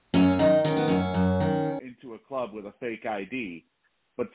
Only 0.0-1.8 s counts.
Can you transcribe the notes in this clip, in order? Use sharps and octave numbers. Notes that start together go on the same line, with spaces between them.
F#2 C#4
D#3 D#4
D#3 C#4
B3
F#2 C#4
F#2
D#3